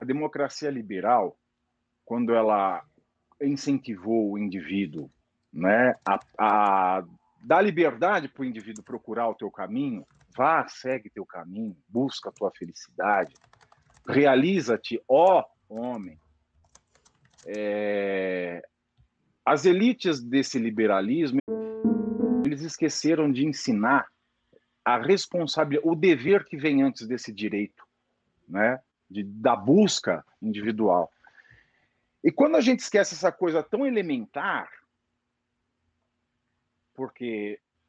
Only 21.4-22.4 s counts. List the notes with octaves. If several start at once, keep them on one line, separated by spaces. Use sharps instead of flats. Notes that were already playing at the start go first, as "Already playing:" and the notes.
A3
G#3 A#3
A3 B3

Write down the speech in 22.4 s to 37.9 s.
eles esqueceram de ensinar a responsabilidade, o dever que vem antes desse direito, né, de, da busca individual. E quando a gente esquece essa coisa tão elementar, porque